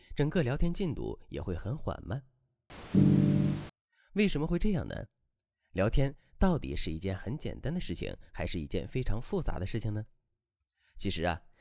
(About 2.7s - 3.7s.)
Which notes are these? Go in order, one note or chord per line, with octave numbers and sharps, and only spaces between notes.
A1 G2 D3